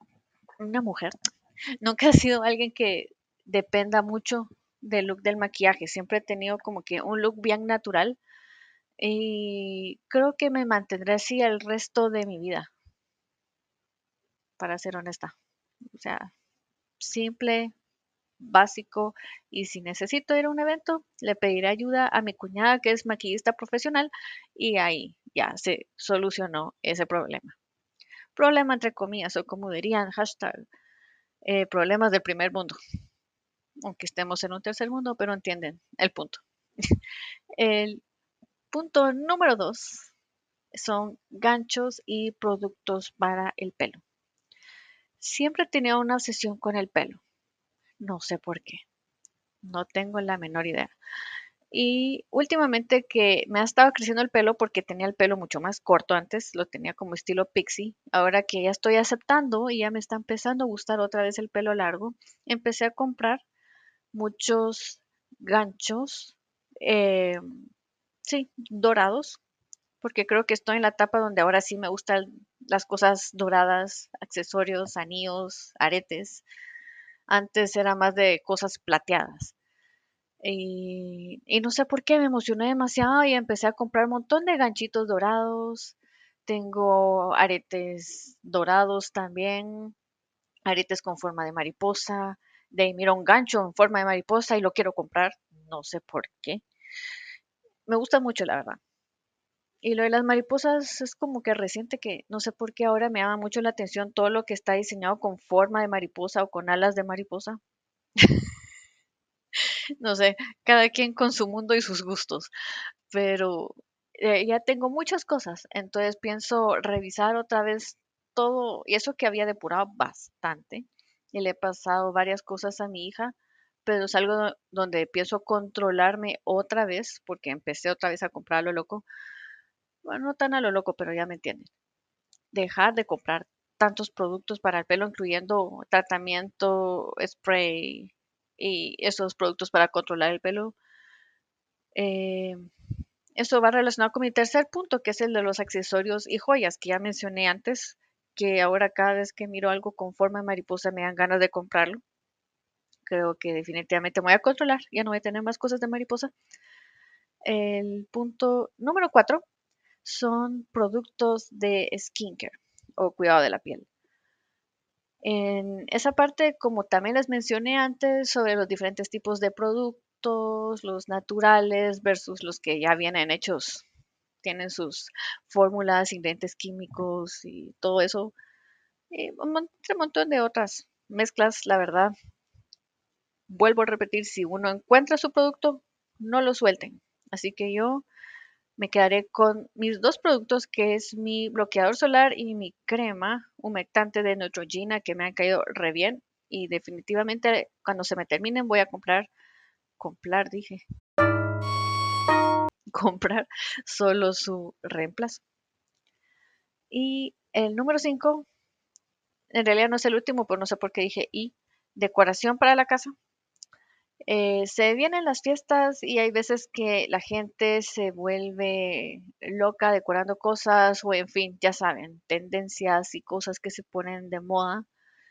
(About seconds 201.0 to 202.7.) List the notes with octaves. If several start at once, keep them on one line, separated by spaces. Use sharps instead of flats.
G#2 E4 D5 F6
C#6
D#4 F4 D#5 A#5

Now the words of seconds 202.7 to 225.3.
comprar solo su reemplazo. Y el número 5, en realidad no es el último, pero no sé por qué dije y, decoración para la casa. Eh, se vienen las fiestas y hay veces que la gente se vuelve loca decorando cosas o en fin, ya saben, tendencias y cosas que se ponen de moda.